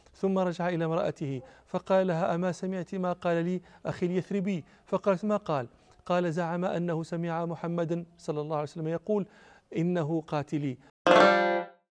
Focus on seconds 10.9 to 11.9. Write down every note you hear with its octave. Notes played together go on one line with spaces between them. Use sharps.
F3 G3 A3 D4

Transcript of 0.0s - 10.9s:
ثم رجع إلى امرأته فقال لها أما سمعت ما قال لي أخي اليثربي؟ فقالت ما قال؟ قال زعم أنه سمع محمدا صلى الله عليه وسلم يقول إنه قاتلي.